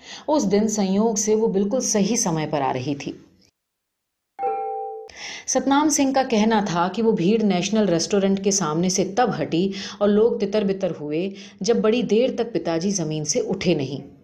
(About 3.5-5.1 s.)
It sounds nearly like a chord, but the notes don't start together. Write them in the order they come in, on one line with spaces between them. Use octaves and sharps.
G5 B4 A4